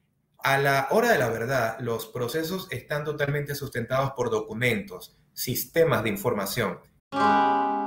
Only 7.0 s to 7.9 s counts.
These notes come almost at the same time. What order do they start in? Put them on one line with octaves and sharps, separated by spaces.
C#4 G4 G#3 B3